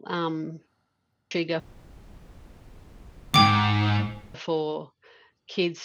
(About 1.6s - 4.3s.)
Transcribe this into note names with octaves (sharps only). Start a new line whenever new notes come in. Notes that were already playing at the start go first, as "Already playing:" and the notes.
E2 G#2 G5 D6